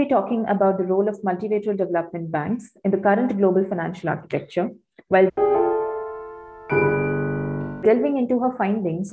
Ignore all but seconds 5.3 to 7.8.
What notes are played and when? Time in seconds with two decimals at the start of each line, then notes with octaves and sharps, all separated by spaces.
5.37 G#4 D5 G5
5.54 F4 A4 E5
6.70 G1 G#4 B5 F#6 D7